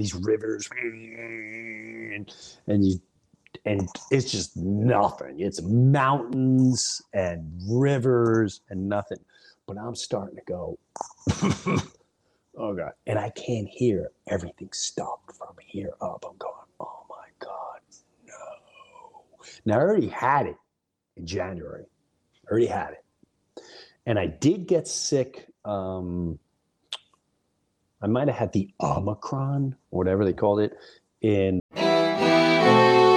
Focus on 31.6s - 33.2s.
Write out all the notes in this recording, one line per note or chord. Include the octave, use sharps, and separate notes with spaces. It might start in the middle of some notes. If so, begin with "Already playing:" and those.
E3 G3 B3 E4
E3 B3 E4 G4
B2 A3 C4 F#4 A4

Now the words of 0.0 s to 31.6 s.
these rivers, and, and you and it's just nothing. It's mountains and rivers and nothing. But I'm starting to go. oh god! And I can't hear. Everything stopped from here up. I'm going. Oh my god, no! Now I already had it in January. I already had it. And I did get sick. Um, I might have had the Omicron, whatever they called it, in